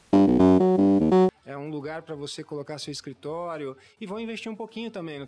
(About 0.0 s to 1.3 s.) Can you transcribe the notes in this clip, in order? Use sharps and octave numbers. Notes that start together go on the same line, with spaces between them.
G2
B1
F#2
F#3
G2
D#2
F#3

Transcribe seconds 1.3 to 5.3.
é um lugar para você colocar seu escritório e vão investir um pouquinho também no